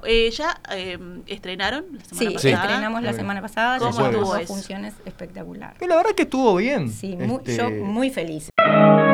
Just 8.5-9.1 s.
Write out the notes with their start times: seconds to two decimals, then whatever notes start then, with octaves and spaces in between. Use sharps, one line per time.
8.59 E5
8.65 D#3 G#3 C#4 D#5
8.98 C#5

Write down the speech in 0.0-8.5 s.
Eh, ya eh, estrenaron la semana Sí, Sí. pasada. estrenamos la Muy semana pasada, ¿Cómo ya estuvo funciones espectacular. Y la verdad que estuvo bien. Sí, muy- Este, yo muy feliz.